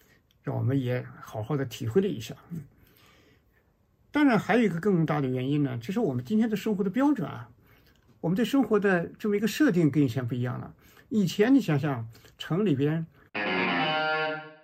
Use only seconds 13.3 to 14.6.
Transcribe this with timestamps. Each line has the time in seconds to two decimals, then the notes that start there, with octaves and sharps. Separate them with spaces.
13.35 G#2
13.46 F#2
13.57 A#2
13.68 F2
13.79 D#3